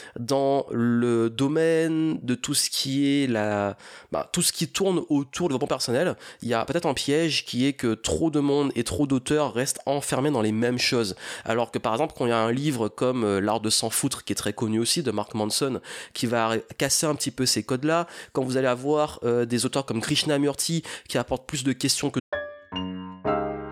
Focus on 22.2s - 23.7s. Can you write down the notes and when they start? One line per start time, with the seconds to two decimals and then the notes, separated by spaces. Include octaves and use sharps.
22.33 D5 G#6 A6
22.72 F#2 F7
23.24 C#2 G#3 D#4 G4 F5 E6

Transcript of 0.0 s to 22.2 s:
dans le domaine de tout ce qui est la, bah, tout ce qui tourne autour du développement personnel, il y a peut-être un piège qui est que trop de monde et trop d'auteurs restent enfermés dans les mêmes choses. Alors que par exemple, quand il y a un livre comme euh, L'art de s'en foutre qui est très connu aussi, de Mark Manson, qui va casser un petit peu ces codes-là. Quand vous allez avoir euh, des auteurs comme Krishnamurti, qui apportent plus de questions que